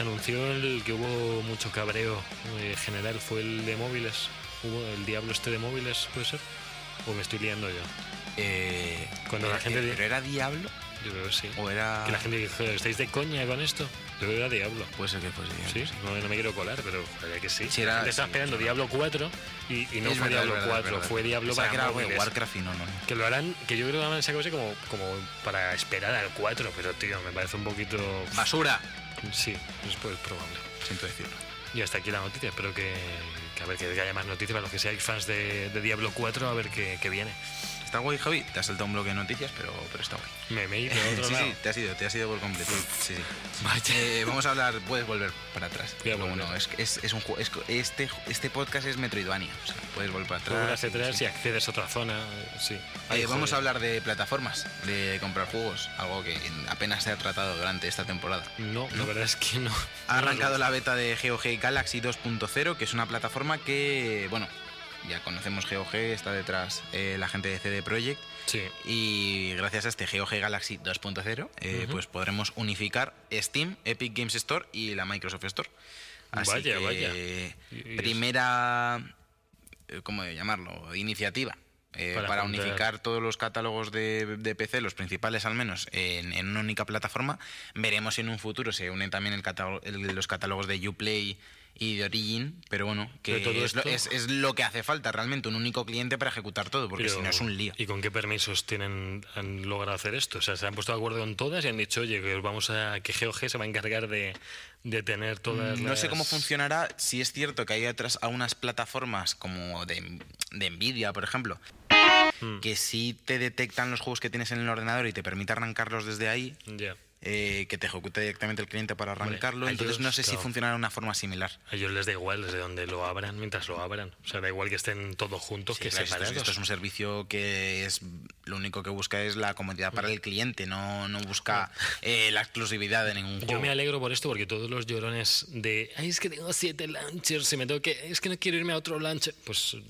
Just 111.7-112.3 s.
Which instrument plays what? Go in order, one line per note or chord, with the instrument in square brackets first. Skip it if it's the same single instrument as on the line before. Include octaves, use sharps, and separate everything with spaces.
[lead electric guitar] D#4 [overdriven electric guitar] G#4
[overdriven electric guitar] F4
F#4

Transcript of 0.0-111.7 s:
anunció el que hubo mucho cabreo eh, general, fue el de móviles. Hubo el Diablo este de móviles, ¿puede ser? ¿O me estoy liando yo? Eh, Cuando la eh, gente- ¿Pero era Diablo? Yo creo que sí. ¿O era.? Que la gente dijo, ¿estáis de coña con esto? Yo creo que era Diablo. Puede ser que fuese Diablo. Sí, no, no me quiero colar, pero joder, que sí. Sí, era- estaba esperando. Diablo 4 y, y no Es fue verdad, Diablo es verdad, 4, es verdad. fue Diablo para que era móviles. Warcraft y no, no. no. Que lo harán, que yo creo que lo han sacado así como, como para esperar al 4, pero tío, me parece un poquito. ¡Basura! Sí, es pues probable. Siento decirlo. Y hasta aquí la noticia, espero que, que a ver que haya más noticias para los que seáis fans de, de Diablo 4, a ver qué, qué viene. Está guay, Javi. Te has saltado un bloque de noticias, pero, pero está guay. Me, me he ido a otro sí, lado. sí, te has ido, te has ido por completo. Sí, sí. Eh, vamos a hablar, puedes volver para atrás. Bueno, es, es, es un juego. es- este, este podcast es Metroidvania. O sea, puedes volver para atrás. hacia atrás y accedes a otra zona, sí. Eh, vamos a hablar de plataformas, de comprar juegos, algo que apenas se ha tratado durante esta temporada. No, la verdad es que no. Ha arrancado la beta de GOG Galaxy 2.0, que es una plataforma que, bueno, ya conocemos GOG, está detrás eh, la gente de CD Projekt. Sí. Y gracias a este GOG Galaxy 2.0, eh, pues podremos unificar Steam, Epic Games Store y la Microsoft Store. Así Vaya, que, vaya. Y- y primera, eh, ¿cómo llamarlo? Iniciativa. eh, Para unificar todos los catálogos de, de PC, los principales al menos, en, en una única plataforma. Veremos si en un futuro se unen también el catálogo- el- los catálogos de Uplay y de Origin, pero bueno, que todo es lo, es- es lo que hace falta realmente, un único cliente para ejecutar todo, porque Pero, si no es un lío. ¿Y con qué permisos tienen han logrado hacer esto? O sea, se han puesto de acuerdo con todas y han dicho, oye, que os vamos a que GOG se va a encargar de, de tener todas No sé cómo funcionará. Si es cierto que hay otras algunas plataformas como de, de Nvidia, por ejemplo,